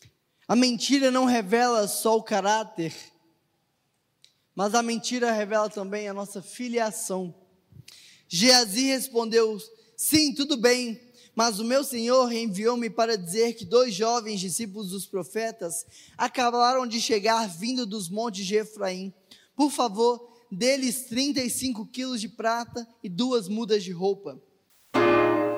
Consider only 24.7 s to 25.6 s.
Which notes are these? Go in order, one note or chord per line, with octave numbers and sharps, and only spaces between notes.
A#2 D4 D#4 F4 G#4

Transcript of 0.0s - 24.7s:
a mentira não revela só o caráter, mas a mentira revela também a nossa filiação. Geazi respondeu: Sim, tudo bem, mas o meu Senhor enviou-me para dizer que dois jovens discípulos dos profetas acabaram de chegar vindo dos montes de Efraim. Por favor, deles 35 quilos de prata e duas mudas de roupa.